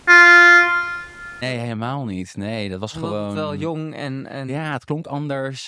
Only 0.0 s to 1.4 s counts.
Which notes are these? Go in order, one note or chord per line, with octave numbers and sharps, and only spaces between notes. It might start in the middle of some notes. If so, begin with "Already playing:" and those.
F4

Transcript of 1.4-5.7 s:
Nee, helemaal niet. Nee, dat was Omdat gewoon... het wel jong en... en Ja, het klonk anders.